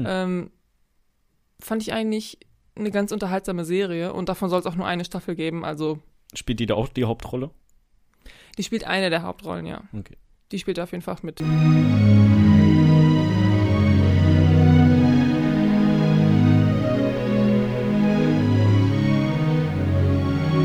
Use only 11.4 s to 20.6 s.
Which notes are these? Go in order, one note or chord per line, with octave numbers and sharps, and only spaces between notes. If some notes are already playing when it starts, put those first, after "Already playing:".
Already playing: D#3 B3 D#4 D#6
G#2 G#3 C#4 C#6
F#2 D#3 G#3 D#4 B5
D#3 B3 D#4 B5
G#2 F#3 D#4 B5
F#2 C#3 G#3 D#4 C#6
F#2 D#3 B3 D#4 B5
F#2 D#3 B3 F#5
C#3 B3 D#4 G#5
D#3 G#3 B3 D#4
D#3 G#3 B3 G#5
G#2 D#3 B3 D#4 F#5
B2 G#3 C#4 D#5
B2 G#3 B3 C#5
B2 G#3 B3
D#3 G#3 B3 D#4 G#5
G#2 F#3 C#4 B5
C#3 G#3 D#4 C#6
D#3 B3 D#4
F#2 C#3 G#3 C#4
D#3 F#3 C#4 C#6